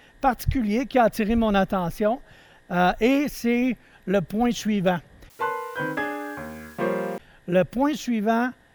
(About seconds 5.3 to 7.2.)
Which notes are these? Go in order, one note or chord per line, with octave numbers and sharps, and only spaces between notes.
A#4 B4 A5 C6 F#6
D#3 C4 B4 G6
D4 G#4 G#6
D#2
F3 G3 A#3 A#4 C5 C#5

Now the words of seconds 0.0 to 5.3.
particulier qui a attiré mon attention et c'est le point suivant.